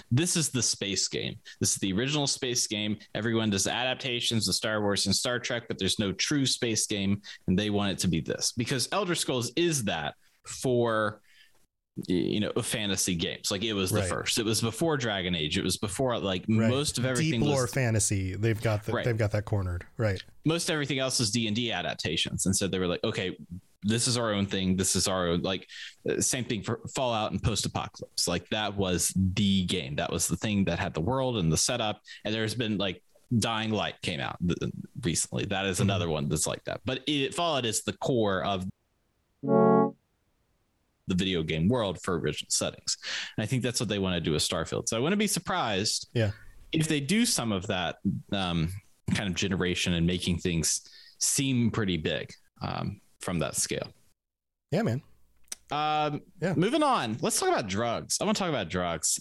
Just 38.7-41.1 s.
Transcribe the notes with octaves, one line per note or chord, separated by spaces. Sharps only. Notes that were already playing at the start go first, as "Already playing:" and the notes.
C#3 F#3 A3 C#4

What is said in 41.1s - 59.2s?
the video game world for original settings and i think that's what they want to do with starfield so i wouldn't be surprised Yeah. if they do some of that um, kind of generation and making things seem pretty big um, from that scale. Yeah, man. Um, Yeah. Moving on, let's talk about drugs. I want to talk about drugs.